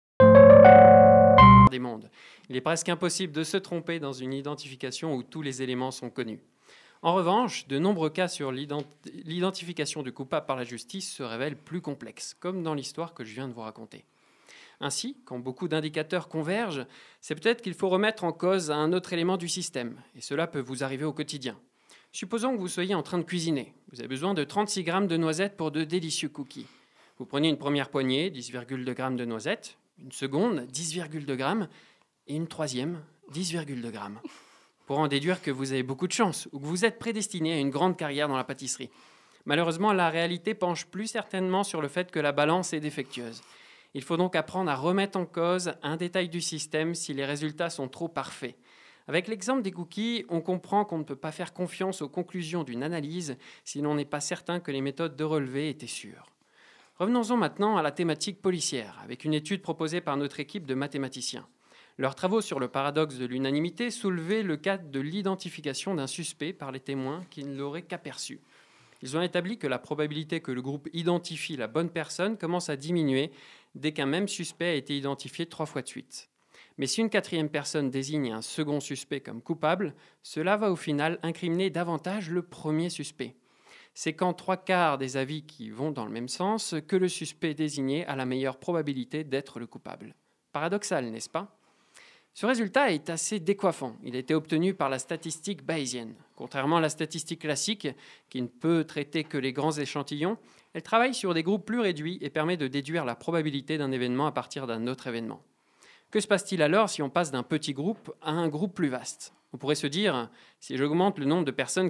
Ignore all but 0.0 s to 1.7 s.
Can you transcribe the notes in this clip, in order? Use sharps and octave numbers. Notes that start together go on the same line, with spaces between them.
G#2 F3 A3 C5
C#5
D5
F#5
C#2 B2 G3 C6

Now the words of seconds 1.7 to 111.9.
des mondes. Il est presque impossible de se tromper dans une identification où tous les éléments sont connus. En revanche, de nombreux cas sur l'identification du coupable par la justice se révèlent plus complexes, comme dans l'histoire que je viens de vous raconter. Ainsi, quand beaucoup d'indicateurs convergent, c'est peut-être qu'il faut remettre en cause un autre élément du système, et cela peut vous arriver au quotidien. Supposons que vous soyez en train de cuisiner. Vous avez besoin de 36 grammes de noisettes pour de délicieux cookies. Vous prenez une première poignée, 10,2 grammes de noisettes, une seconde, 10,2 grammes, et une troisième, 10,2 grammes. Pour en déduire que vous avez beaucoup de chance ou que vous êtes prédestiné à une grande carrière dans la pâtisserie. Malheureusement, la réalité penche plus certainement sur le fait que la balance est défectueuse. Il faut donc apprendre à remettre en cause un détail du système si les résultats sont trop parfaits. Avec l'exemple des cookies, on comprend qu'on ne peut pas faire confiance aux conclusions d'une analyse si l'on n'est pas certain que les méthodes de relevé étaient sûres. Revenons-en maintenant à la thématique policière, avec une étude proposée par notre équipe de mathématiciens. Leurs travaux sur le paradoxe de l'unanimité soulevaient le cas de l'identification d'un suspect par les témoins qui ne l'auraient qu'aperçu. Ils ont établi que la probabilité que le groupe identifie la bonne personne commence à diminuer dès qu'un même suspect a été identifié trois fois de suite. Mais si une quatrième personne désigne un second suspect comme coupable, cela va au final incriminer davantage le premier suspect. C'est qu'en trois quarts des avis qui vont dans le même sens que le suspect désigné a la meilleure probabilité d'être le coupable. Paradoxal, n'est-ce pas? Ce résultat est assez décoiffant. Il a été obtenu par la statistique bayésienne. Contrairement à la statistique classique, qui ne peut traiter que les grands échantillons, elle travaille sur des groupes plus réduits et permet de déduire la probabilité d'un événement à partir d'un autre événement. Que se passe-t-il alors si on passe d'un petit groupe à un groupe plus vaste? On pourrait se dire, si j'augmente le nombre de personnes